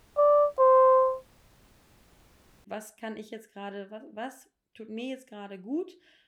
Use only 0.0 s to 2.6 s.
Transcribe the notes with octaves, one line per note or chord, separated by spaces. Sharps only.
D5
C5